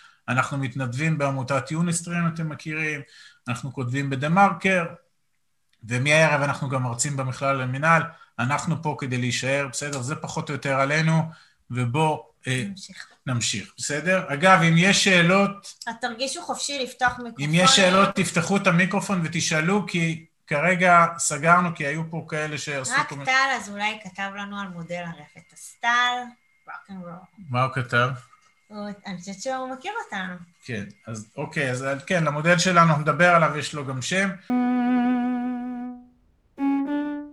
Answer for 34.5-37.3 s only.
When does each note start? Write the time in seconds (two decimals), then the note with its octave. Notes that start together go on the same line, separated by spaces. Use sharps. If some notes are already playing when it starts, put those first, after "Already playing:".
Already playing: B3
36.58 C#4
36.89 D4